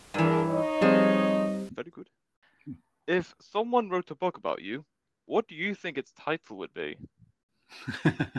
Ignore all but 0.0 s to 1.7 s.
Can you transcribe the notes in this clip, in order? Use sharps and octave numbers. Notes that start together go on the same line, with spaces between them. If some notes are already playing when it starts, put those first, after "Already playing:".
G2 E3 D4 G#4 A#4
D#4 C#5 D#5
F3 G3 C4 G#4 C5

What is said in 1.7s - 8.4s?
Very good. If someone wrote a book about you, what do you think its title would be?